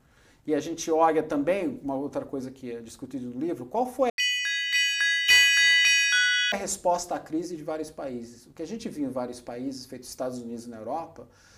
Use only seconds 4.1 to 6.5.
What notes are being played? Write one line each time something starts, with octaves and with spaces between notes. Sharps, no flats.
B6 D#7 F#7
G#6
B6 D#7 F#7
G#6
B6 D#7 F#7
G#6
B6 D#7 F#7
F#6